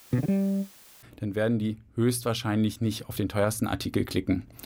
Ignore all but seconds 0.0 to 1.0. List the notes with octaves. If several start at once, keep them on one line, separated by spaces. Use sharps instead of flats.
B2
C#3
D3
G3